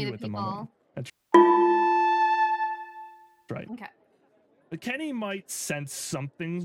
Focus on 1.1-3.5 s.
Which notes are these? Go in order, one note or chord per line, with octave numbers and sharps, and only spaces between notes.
F4 A5